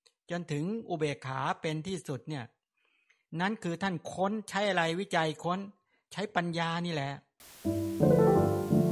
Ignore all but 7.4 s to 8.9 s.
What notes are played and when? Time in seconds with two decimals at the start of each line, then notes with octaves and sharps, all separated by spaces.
7.64 G2 E4
8.00 D3 F3 A3 C5
8.10 B4
8.19 A4
8.27 G4
8.35 G2 F4
8.70 D3 F3 A3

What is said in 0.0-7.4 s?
จนถึงอุเบกขาเป็นที่สุดเนี่ยนั่นคือท่านค้นใช้อะไรวิจัยค้นใช้ปัญญานี่แหละ